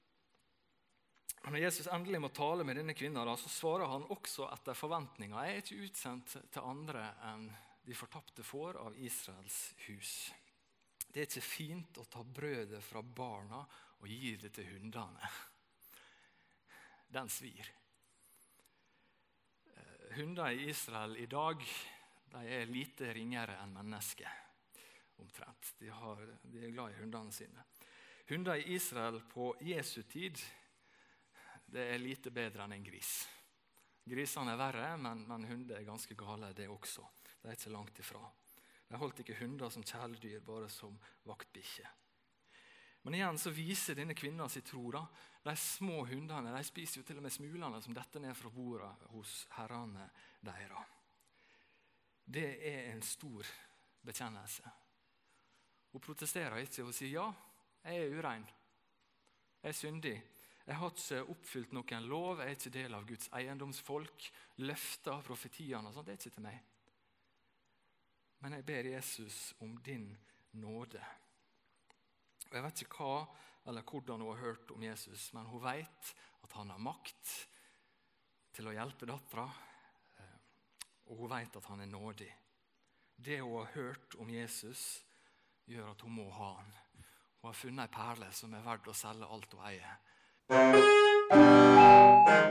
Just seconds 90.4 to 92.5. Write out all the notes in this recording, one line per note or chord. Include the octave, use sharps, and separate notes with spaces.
C3
G#4
B2 G3 D4 F#5
G#5 E7
D#3 F3 G#3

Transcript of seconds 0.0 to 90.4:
Når Jesus endelig må tale med denne kvinnen, så svarer han også etter forventninger. Jeg er ikke utsendt til andre enn de fortapte får av Israels hus. Det er ikke fint å ta brødet fra barna og gi det til hundene. Den svir. Hunder i Israel i dag de er lite ringere enn mennesker. Omtrent. De, har, de er glad i hundene sine. Hunder i Israel på Jesu tid det er lite bedre enn en gris. Grisene er verre, men, men hunder er ganske gale, det også. De er ikke langt ifra. De holdt ikke hunder som kjæledyr, bare som vaktbikkjer. Men igjen så viser denne kvinna sin tro. da. De små hundene de spiser jo til og med smulene som detter ned fra bordet hos herrene deres. Det er en stor bekjennelse. Hun protesterer ikke. Hun sier ja, jeg er urein. Jeg er syndig. Jeg har ikke oppfylt noen lov, jeg er ikke del av Guds eiendomsfolk. Løfter, profetiene og sånt, det er ikke til meg. Men jeg ber Jesus om din nåde. Og Jeg vet ikke hva eller hvordan hun har hørt om Jesus, men hun vet at han har makt til å hjelpe dattera, eh, og hun vet at han er nådig. Det hun har hørt om Jesus, gjør at hun må ha han. Hun har funnet ei perle som er verdt å selge alt hun eier